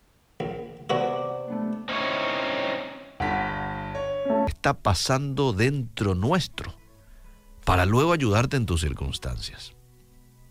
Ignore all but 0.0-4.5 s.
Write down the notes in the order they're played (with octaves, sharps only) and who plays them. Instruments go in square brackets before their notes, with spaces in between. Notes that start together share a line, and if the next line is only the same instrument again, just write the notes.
[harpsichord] A#1
[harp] C3 B3 D5 [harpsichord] E4 F#4 B4
[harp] A3 B3 D4
[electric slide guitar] C4 C#4 D#4 E4 C#5
[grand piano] G1 G2 B6 [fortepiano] F#5
[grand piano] C#5
[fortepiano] A3 C#4